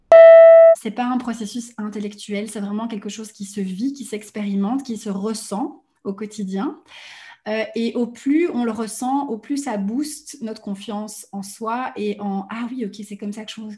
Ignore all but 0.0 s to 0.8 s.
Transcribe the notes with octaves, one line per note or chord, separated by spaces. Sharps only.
E5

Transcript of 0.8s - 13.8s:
Ce n'est pas un processus intellectuel, c'est vraiment quelque chose qui se vit, qui s'expérimente, qui se ressent au quotidien. Euh, et au plus on le ressent, au plus ça booste notre confiance en soi et en Ah oui, ok, c'est comme ça que je